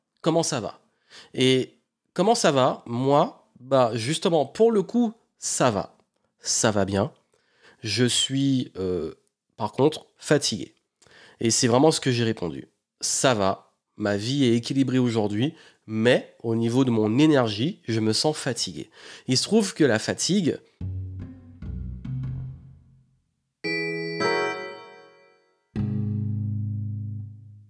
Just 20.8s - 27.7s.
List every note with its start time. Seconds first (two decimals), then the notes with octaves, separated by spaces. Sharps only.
20.81 F#2
21.20 B3 C4
21.62 B1 F2
22.05 C3 B3
22.23 F1 E2
23.64 E3 G#4 B6 D7
24.20 E4 F#4 G#4 A#4 C#5 E6 G6 B6
25.76 G#2 C3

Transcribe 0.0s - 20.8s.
comment ça va. Et comment ça va? Moi, bah justement, pour le coup, ça va. Ça va bien. Je suis, euh, par contre, fatigué. Et c'est vraiment ce que j'ai répondu. Ça va, ma vie est équilibrée aujourd'hui, mais au niveau de mon énergie, je me sens fatigué. Il se trouve que la fatigue,